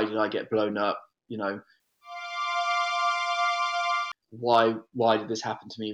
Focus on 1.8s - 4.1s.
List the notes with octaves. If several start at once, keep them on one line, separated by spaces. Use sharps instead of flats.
F5 C6 D6